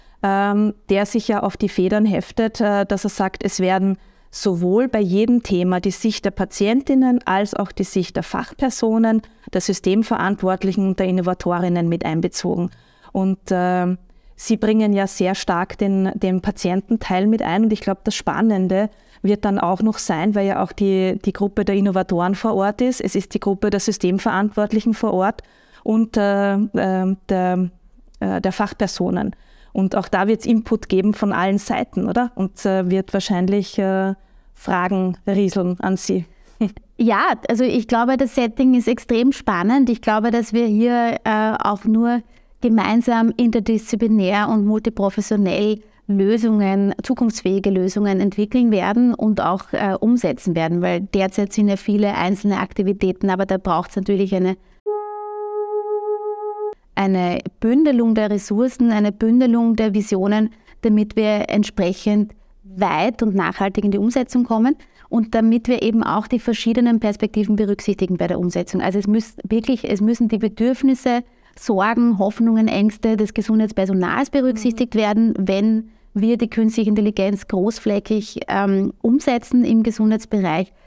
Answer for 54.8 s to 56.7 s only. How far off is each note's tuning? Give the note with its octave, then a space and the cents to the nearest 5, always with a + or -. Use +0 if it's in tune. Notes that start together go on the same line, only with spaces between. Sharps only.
G#4 +10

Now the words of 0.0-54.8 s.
ähm, der sich ja auf die Federn heftet, äh, dass er sagt, es werden sowohl bei jedem Thema die Sicht der Patientinnen als auch die Sicht der Fachpersonen, der Systemverantwortlichen und der Innovatorinnen mit einbezogen. Und äh, Sie bringen ja sehr stark den, den Patiententeil mit ein. Und ich glaube, das Spannende wird dann auch noch sein, weil ja auch die, die Gruppe der Innovatoren vor Ort ist. Es ist die Gruppe der Systemverantwortlichen vor Ort und äh, äh, der, äh, der Fachpersonen. Und auch da wird es Input geben von allen Seiten, oder? Und äh, wird wahrscheinlich äh, Fragen rieseln an Sie. Ja, also ich glaube, das Setting ist extrem spannend. Ich glaube, dass wir hier äh, auch nur gemeinsam interdisziplinär und multiprofessionell Lösungen, zukunftsfähige Lösungen entwickeln werden und auch äh, umsetzen werden, weil derzeit sind ja viele einzelne Aktivitäten, aber da braucht es natürlich eine,